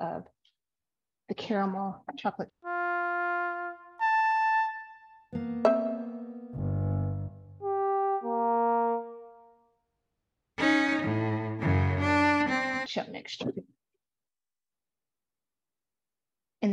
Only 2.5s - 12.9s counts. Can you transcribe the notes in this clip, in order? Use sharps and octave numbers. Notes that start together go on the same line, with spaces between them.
F4
A5
A#3 B3
C4 E5
G1
G4
A#3
C#4 D#4
A2
F#2 C#3
D4
C4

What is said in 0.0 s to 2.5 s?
of the caramel chocolate